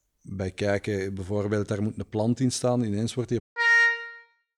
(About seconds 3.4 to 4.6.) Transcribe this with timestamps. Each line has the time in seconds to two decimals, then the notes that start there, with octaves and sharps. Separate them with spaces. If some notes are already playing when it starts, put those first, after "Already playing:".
3.58 A#4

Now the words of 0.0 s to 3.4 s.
bij kijken. Bijvoorbeeld, daar moet een plant in staan. Ineens wordt die